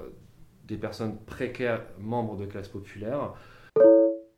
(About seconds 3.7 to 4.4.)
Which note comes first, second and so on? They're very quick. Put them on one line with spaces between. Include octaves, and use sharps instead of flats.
A4 C#5 E4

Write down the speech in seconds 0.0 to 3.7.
des personnes précaires, membres de classes populaires,